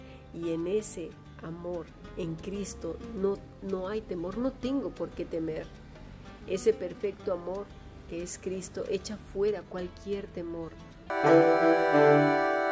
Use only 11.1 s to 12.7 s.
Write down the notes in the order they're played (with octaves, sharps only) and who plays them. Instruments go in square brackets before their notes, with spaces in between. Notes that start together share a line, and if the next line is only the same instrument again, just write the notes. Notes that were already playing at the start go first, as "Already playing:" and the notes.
Already playing: [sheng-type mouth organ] E4 G4 D5 F#5
[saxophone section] D3
E3
E3
D3